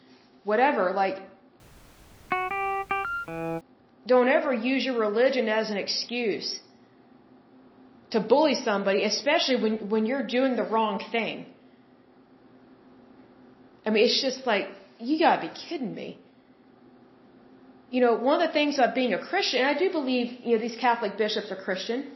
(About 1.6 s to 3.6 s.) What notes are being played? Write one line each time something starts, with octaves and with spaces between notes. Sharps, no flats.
F#4
G4
G4
F6
E3